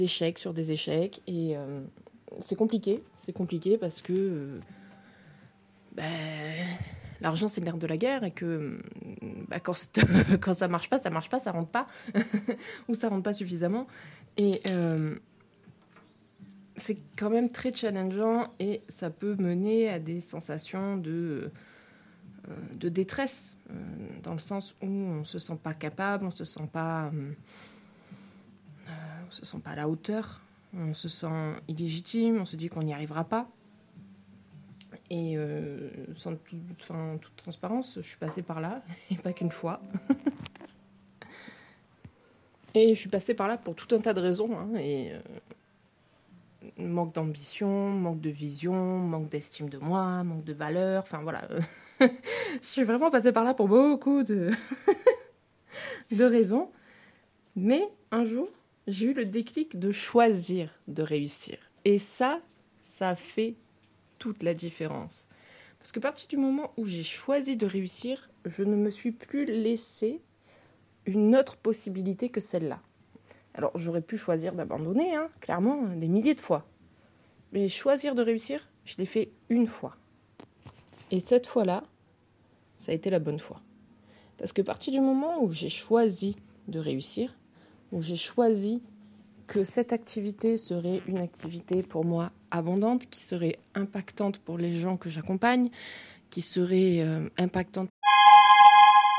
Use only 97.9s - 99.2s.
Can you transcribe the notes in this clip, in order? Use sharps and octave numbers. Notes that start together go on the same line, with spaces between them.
G#5 C6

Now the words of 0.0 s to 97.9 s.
échecs sur des échecs. Et c'est compliqué. C'est compliqué parce que ben, l'argent c'est l'air de la guerre et que bah, quand, quand ça marche pas, ça marche pas, ça rentre pas, ou ça rentre pas suffisamment. Et euh, c'est quand même très challengeant et ça peut mener à des sensations de, euh, de détresse, euh, dans le sens où on se sent pas capable, on se sent pas, on se sent pas à la hauteur, on se sent illégitime, on se dit qu'on n'y arrivera pas. Et euh, sans toute transparence, je suis passée par là, et pas qu'une fois. et je suis passée par là pour tout un tas de raisons. Hein, euh, manque d'ambition, manque de vision, manque d'estime de moi, manque de valeur. Enfin voilà. je suis vraiment passée par là pour beaucoup de, de raisons. Mais un jour, j'ai eu le déclic de choisir de réussir. Et ça, ça fait toute la différence. Parce que à partir du moment où j'ai choisi de réussir, je ne me suis plus laissé une autre possibilité que celle-là. Alors j'aurais pu choisir d'abandonner, hein, clairement, des milliers de fois. Mais choisir de réussir, je l'ai fait une fois. Et cette fois-là, ça a été la bonne fois. Parce que à partir du moment où j'ai choisi de réussir, où j'ai choisi que cette activité serait une activité pour moi abondante, qui serait impactante pour les gens que j'accompagne, qui serait euh, impactante